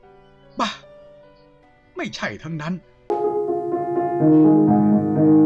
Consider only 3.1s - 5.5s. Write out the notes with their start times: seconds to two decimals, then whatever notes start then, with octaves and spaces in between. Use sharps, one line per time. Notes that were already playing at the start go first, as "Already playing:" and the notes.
Already playing: F4 G#4
3.24 G#4
3.48 F4
3.72 F4
3.96 F4
4.20 D#3
4.44 G#3
4.67 G#2
4.91 G#2
5.15 D#3